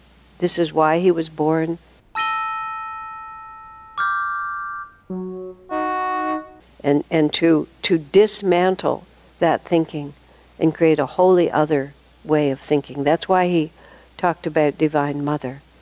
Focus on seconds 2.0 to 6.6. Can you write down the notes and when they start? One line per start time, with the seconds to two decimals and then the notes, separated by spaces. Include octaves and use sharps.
2.15 A5 E6 A#6 D#7 G7
3.98 D6 F6 G6
5.10 F#3
5.71 D#4 F#4